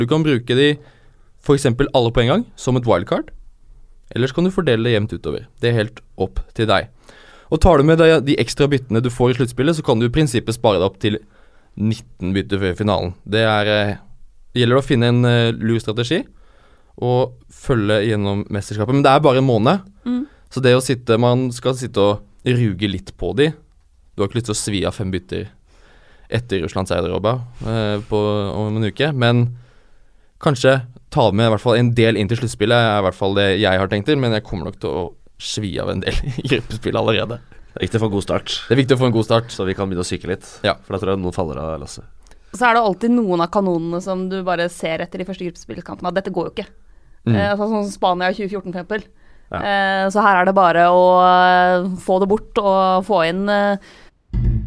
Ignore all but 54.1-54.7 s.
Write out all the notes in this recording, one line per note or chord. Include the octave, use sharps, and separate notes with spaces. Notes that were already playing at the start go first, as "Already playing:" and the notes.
A2
A2